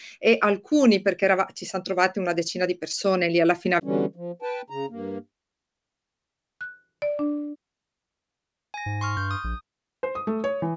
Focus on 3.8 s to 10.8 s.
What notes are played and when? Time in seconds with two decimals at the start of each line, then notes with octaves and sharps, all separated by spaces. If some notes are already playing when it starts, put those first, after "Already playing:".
3.83 B2 D3 E3 G3 C#4
4.16 F3
4.42 B4 G5 A5
4.70 C#3 A#5
4.89 G2 A#3
6.61 F#6
7.02 D5
7.19 D4
8.74 G#5 A#6
8.86 G#2
9.01 C6 C#6 F6
9.17 G2 G6
9.31 D#6
9.44 A#1
10.03 C5
10.15 D#6
10.27 A3
10.44 C#5
10.62 E3